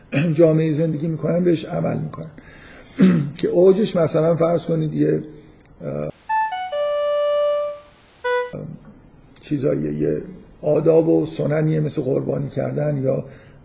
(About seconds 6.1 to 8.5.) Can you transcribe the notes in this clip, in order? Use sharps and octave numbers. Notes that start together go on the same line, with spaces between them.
A5
F#5
D5
B4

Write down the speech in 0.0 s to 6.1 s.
جامعه زندگی می‌کنن بهش عمل می‌کنن. که اوجش مثلا فرض کنید یه